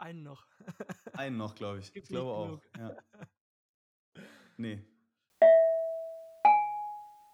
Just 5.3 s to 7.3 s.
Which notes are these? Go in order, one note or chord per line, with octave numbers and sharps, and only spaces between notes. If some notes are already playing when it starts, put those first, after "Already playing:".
E5
G#5